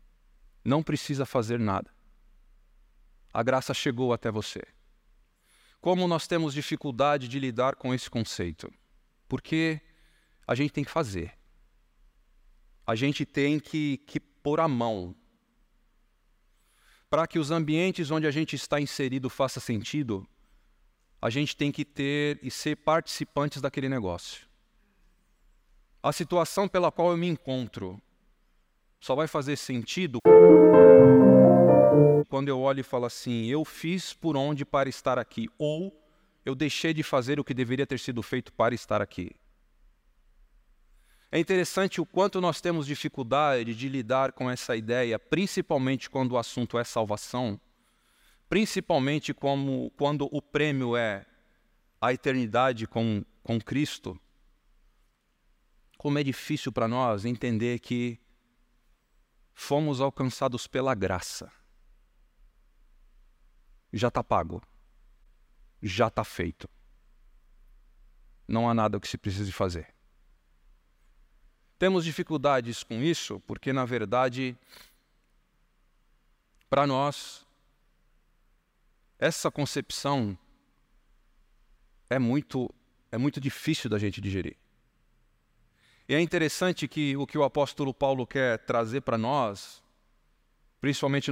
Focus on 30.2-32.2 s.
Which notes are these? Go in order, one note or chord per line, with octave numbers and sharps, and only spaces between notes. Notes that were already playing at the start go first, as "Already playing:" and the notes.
F3 A4
D#4
C4 A4 C5
C3
G3 C5 D#5
F4
C5
D4 A#4 D5
D3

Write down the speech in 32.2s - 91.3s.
quando eu olho e falo assim: eu fiz por onde para estar aqui, ou eu deixei de fazer o que deveria ter sido feito para estar aqui. É interessante o quanto nós temos dificuldade de lidar com essa ideia, principalmente quando o assunto é salvação, principalmente como, quando o prêmio é a eternidade com, com Cristo. Como é difícil para nós entender que fomos alcançados pela graça. Já está pago já está feito. Não há nada que se precise fazer. Temos dificuldades com isso porque, na verdade, para nós, essa concepção é muito, é muito difícil da gente digerir. E é interessante que o que o apóstolo Paulo quer trazer para nós, principalmente